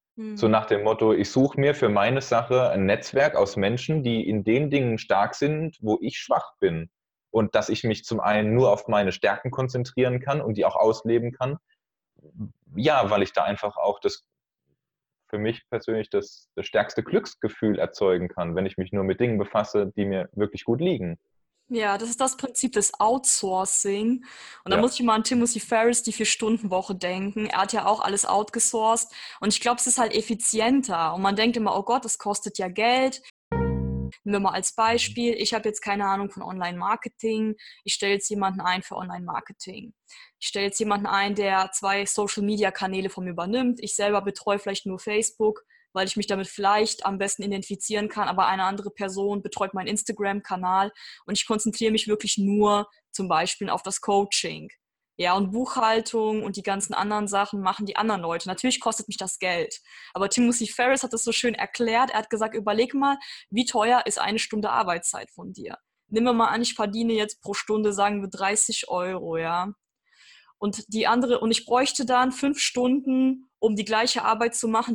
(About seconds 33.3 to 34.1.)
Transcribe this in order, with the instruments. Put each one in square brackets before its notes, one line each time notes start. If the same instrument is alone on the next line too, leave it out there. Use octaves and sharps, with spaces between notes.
[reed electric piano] C#2 C3 D#3 G3 A#4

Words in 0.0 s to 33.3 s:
Mhm. So nach dem Motto, ich suche mir für meine Sache ein Netzwerk aus Menschen, die in den Dingen stark sind, wo ich schwach bin. Und dass ich mich zum einen nur auf meine Stärken konzentrieren kann und die auch ausleben kann. Ja, weil ich da einfach auch das für mich persönlich das, das stärkste Glücksgefühl erzeugen kann, wenn ich mich nur mit Dingen befasse, die mir wirklich gut liegen. Ja, das ist das Prinzip des Outsourcing. Und da ja. muss ich mal an Timothy Ferris, die Vier-Stunden-Woche denken. Er hat ja auch alles outgesourced. Und ich glaube, es ist halt effizienter. Und man denkt immer, oh Gott, das kostet ja Geld.